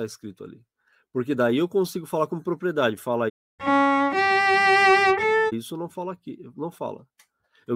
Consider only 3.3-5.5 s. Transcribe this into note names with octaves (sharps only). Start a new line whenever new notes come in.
C#4
G4
A4